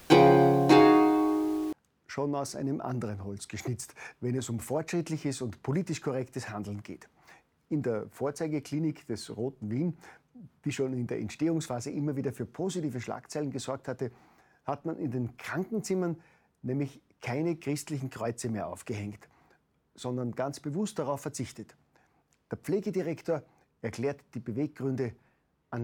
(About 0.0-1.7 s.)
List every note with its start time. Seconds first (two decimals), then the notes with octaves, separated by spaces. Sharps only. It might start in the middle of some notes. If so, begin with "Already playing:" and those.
0.10 C#3 F3 F#5 G5
0.69 D#4 F#4 G#4 F5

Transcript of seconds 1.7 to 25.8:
schon aus einem anderen Holz geschnitzt, wenn es um fortschrittliches und politisch korrektes Handeln geht. In der Vorzeigeklinik des Roten Wien, die schon in der Entstehungsphase immer wieder für positive Schlagzeilen gesorgt hatte, hat man in den Krankenzimmern nämlich keine christlichen Kreuze mehr aufgehängt, sondern ganz bewusst darauf verzichtet. Der Pflegedirektor erklärt die Beweggründe an